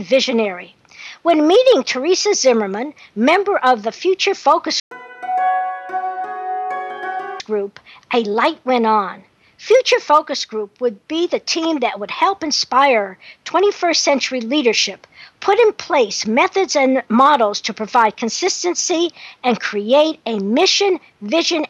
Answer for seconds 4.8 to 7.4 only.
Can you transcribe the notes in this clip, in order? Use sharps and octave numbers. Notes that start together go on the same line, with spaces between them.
B4
F#5
C#5
F#4
G#4
C#5
G5
F#4
G4